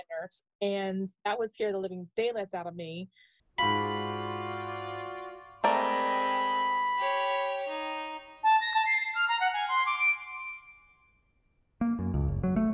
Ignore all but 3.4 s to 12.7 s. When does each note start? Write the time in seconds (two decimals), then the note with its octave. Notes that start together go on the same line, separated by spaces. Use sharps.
3.58 G#2 F4 F#4 D5 F5 B5
5.64 G#3 A3 C4 A#4 D5 B5
6.97 G4 C#5
7.69 D#4
8.43 A5
8.61 A#6
8.74 A5
8.86 C7
9.01 C7
9.15 F6
9.28 A#5
9.40 F#5
9.53 G#5
9.68 C6
9.86 D6
9.98 D7
11.81 A#3
11.99 F#2
12.14 C#2
12.28 F#1
12.43 F#3
12.56 A3